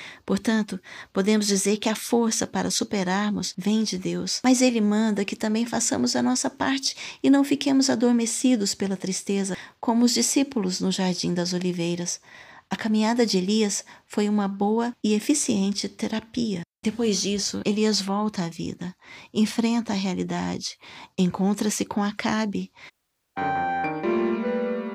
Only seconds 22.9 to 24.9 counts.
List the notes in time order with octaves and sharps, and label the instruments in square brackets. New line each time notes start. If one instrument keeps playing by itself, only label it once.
[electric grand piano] F#2 D3 [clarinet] G5
[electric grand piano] F2
D#3 D4 D7
[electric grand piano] G3 A3 A#3 [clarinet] F4
[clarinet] B4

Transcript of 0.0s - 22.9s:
Portanto, podemos dizer que a força para superarmos vem de Deus, mas Ele manda que também façamos a nossa parte e não fiquemos adormecidos pela tristeza, como os discípulos no Jardim das Oliveiras. A caminhada de Elias foi uma boa e eficiente terapia. Depois disso, Elias volta à vida, enfrenta a realidade, encontra-se com Acabe,